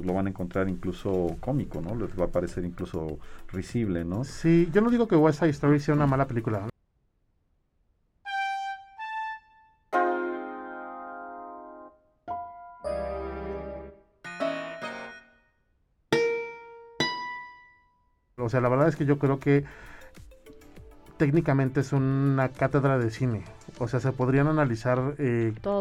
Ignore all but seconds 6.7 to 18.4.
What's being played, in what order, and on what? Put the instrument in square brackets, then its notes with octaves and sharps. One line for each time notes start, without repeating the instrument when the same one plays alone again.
[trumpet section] G5
A5
[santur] G#3 C4 D#4 F4
[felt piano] F5 B5
[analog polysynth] C#2 G#4 [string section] E3 G3 [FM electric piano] D5 D#5
[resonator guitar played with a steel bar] F3 [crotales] F#6 A#6 D#7
[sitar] A#2 E3 [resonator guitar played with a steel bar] B3 C#4 D#5 [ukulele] E5
[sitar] F#2 C3 D#5 [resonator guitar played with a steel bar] A#3 [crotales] F#6
[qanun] A#4
B5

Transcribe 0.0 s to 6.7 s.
lo van a encontrar incluso cómico, ¿no? Les va a parecer incluso risible, ¿no? Sí, yo no digo que West Side Story sea una mala película.